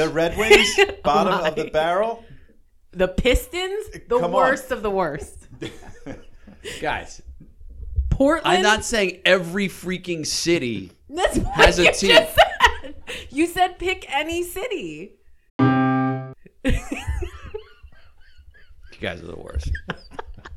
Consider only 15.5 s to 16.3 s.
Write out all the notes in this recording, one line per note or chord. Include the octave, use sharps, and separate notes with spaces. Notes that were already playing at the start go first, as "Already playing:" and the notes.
C3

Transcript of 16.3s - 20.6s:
You guys are the worst.